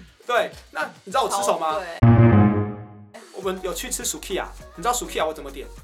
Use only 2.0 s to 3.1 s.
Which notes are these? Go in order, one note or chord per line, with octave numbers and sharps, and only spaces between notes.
A#2
A#2
G#2